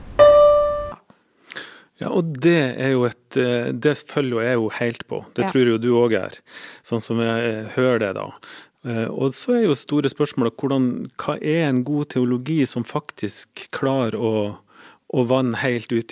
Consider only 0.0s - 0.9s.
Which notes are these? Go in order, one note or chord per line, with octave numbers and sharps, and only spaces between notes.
D5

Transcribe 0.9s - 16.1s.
da. Ja, og det er jo et eh, Det følger jeg jo helt på. Det ja. tror jo du òg er, sånn som jeg hører det, da. Eh, og så er jo store spørsmålet hvordan, hva er en god teologi som faktisk klarer å å vann helt ut